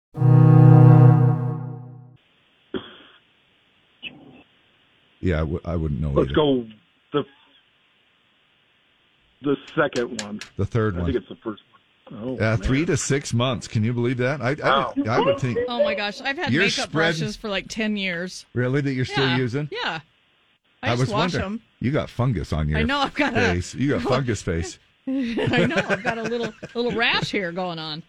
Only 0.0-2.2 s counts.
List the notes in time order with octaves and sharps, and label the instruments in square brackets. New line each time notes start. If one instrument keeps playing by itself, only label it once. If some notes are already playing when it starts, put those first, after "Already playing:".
[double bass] B2 D#3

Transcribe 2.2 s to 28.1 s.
Yeah, I w- I wouldn't know. Let's either. go the the second one. The third I one. I think it's the first one. Oh, Uh, three to six months. Can you believe that? I, Wow. I, I would think. Oh my gosh, I've had makeup spreading- brushes for like 10 years. Really, that you're still using? Yeah. I, just was wash wondering. them. You got fungus on your I know, I've got a- face. you got fungus face. I know, I've got a little little rash here going on.